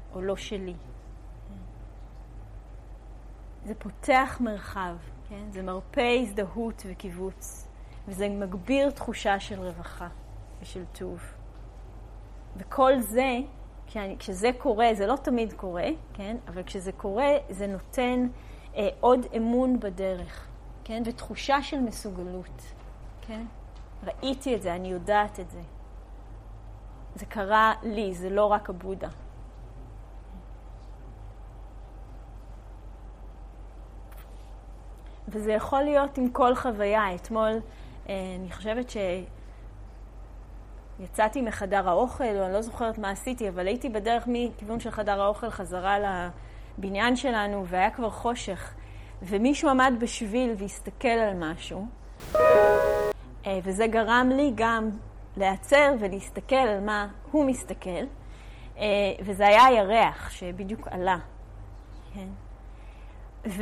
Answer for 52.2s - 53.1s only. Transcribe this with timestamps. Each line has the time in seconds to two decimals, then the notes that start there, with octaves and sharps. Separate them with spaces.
52.35 D#5
52.40 B4
52.45 C#5
52.50 B4
52.55 G#4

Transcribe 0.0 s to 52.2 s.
או לא שלי. זה פותח מרחב, כן? זה מרפא הזדהות וקיבוץ, וזה מגביר תחושה של רווחה ושל טוב. וכל זה, כשאני, כשזה קורה, זה לא תמיד קורה, כן? אבל כשזה קורה, זה נותן אה, עוד אמון בדרך, כן? ותחושה של מסוגלות, כן? ראיתי את זה, אני יודעת את זה. זה קרה לי, זה לא רק הבודה. וזה יכול להיות עם כל חוויה. אתמול, אה, אני חושבת שיצאתי מחדר האוכל, או אני לא זוכרת מה עשיתי, אבל הייתי בדרך מכיוון של חדר האוכל חזרה לבניין שלנו, והיה כבר חושך, ומישהו עמד בשביל והסתכל על משהו,